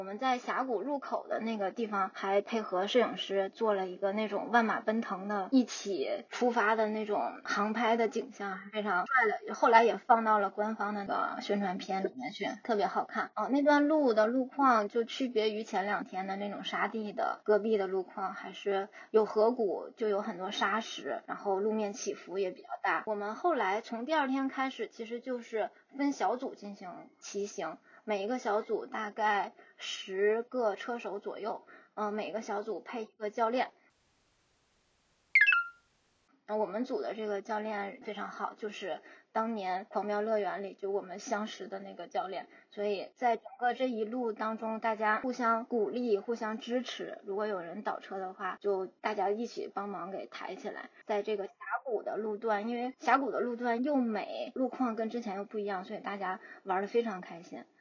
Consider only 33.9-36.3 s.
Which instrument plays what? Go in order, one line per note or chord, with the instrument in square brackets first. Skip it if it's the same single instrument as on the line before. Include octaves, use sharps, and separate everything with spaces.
[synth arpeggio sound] C7
G#6
E7
F6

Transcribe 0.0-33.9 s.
我们在峡谷入口的那个地方还配合摄影师做了一个那种万马奔腾的一起出发的那种航拍的景象，非常帅的。后来也放到了官方那个宣传片里面去，特别好看。哦，那段路的路况就。就区别于前两天的那种沙地的戈壁的路况，还是有河谷，就有很多沙石，然后路面起伏也比较大。我们后来从第二天开始，其实就是分小组进行骑行，每一个小组大概十个车手左右，嗯，每个小组配一个教练。